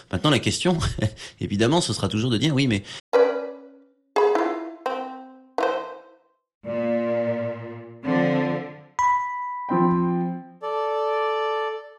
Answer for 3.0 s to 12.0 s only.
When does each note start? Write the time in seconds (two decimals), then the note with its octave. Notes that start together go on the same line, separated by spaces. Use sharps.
3.13 C#4 B4 D5
4.16 G#4 B5
4.35 E4 F4
4.86 C4
5.58 E3 F4 C5
6.66 A#2 D5
8.04 D3 F3 C4
8.99 B5
9.69 F3 C4 G5
10.63 A4 D5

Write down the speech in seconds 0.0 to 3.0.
Maintenant la question, évidemment, ce sera toujours de dire oui, mais